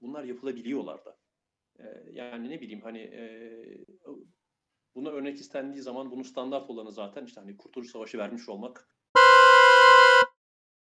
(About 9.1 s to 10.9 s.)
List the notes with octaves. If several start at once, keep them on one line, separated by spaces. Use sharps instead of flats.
B4 C5 B5 C6 F6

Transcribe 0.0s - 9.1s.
Bunlar yapılabiliyorlar da. E, yani ne bileyim hani e, Buna örnek istendiği zaman bunun standart olanı zaten işte hani Kurtuluş Savaşı vermiş olmak,